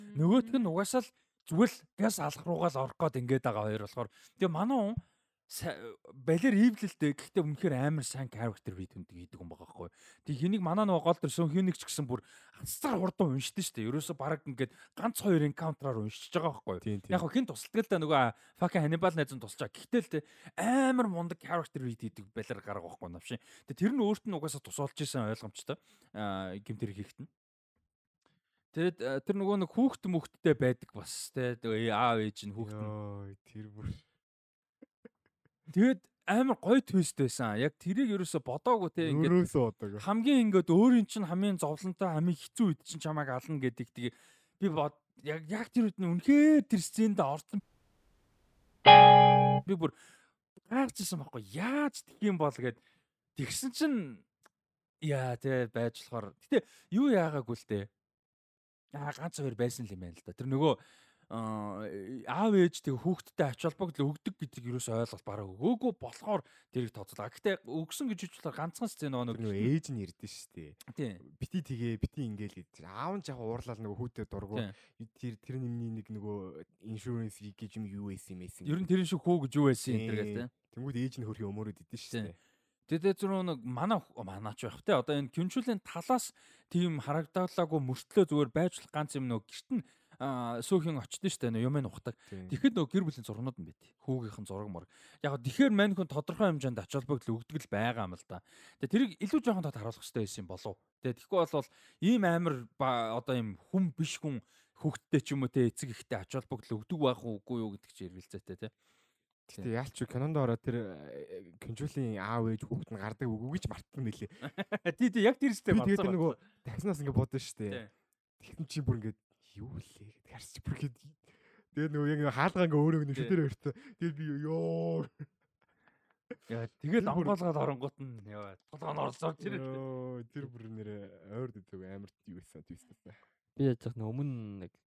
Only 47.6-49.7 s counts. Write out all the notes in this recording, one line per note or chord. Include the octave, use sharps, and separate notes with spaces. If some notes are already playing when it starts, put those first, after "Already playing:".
C2 G#4 D5 G5 G#5